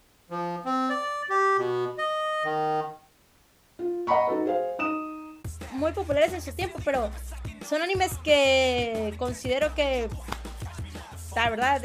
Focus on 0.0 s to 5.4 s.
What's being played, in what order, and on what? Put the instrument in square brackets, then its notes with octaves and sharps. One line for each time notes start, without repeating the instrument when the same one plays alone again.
[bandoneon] F3
C4
D5
G4
B2
D#5
D#3
[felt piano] F4
D#5 F#5 A#5 B5 C#6
D#4 F#4 A4 B4
G#4 C5 F5
D#4 D#6 E7